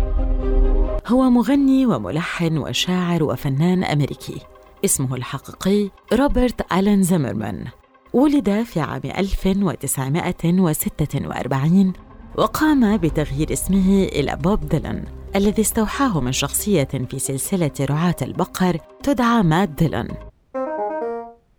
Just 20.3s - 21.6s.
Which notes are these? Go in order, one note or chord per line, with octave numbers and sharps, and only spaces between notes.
C4
D#4
G#3
D#4
A#3